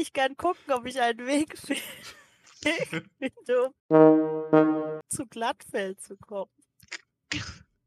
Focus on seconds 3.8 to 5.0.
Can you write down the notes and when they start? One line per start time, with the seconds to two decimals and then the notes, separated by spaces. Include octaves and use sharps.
3.91 D#3
4.52 D#3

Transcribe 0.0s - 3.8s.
ich gern gucken, ob ich einen Weg finde, um